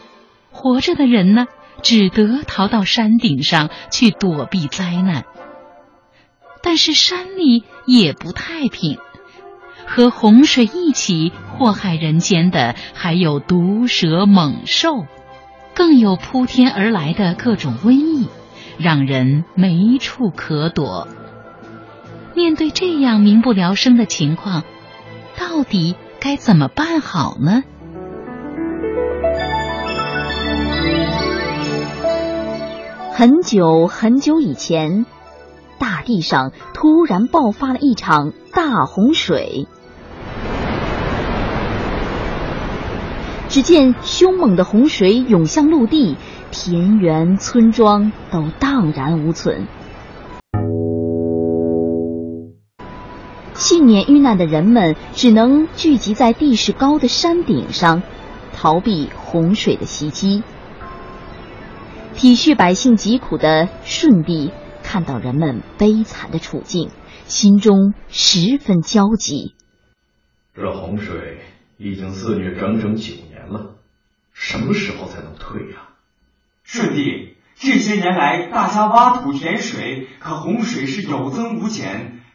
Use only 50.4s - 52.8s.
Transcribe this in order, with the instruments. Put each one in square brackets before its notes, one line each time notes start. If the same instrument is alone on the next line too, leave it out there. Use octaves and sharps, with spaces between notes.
[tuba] E2 [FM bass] G#2